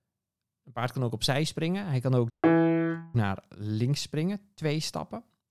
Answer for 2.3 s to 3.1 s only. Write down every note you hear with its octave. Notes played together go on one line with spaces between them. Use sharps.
E3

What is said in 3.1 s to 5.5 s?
naar links springen, twee stappen.